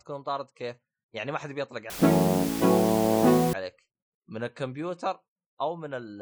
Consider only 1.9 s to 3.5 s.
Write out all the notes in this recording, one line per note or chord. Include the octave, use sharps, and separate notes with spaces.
F#2 E3 A3 C#4
A2 F#3 C#4 F#4 B4
E3 B3 F#4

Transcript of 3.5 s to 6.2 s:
عليك. من الكمبيوتر أو من ال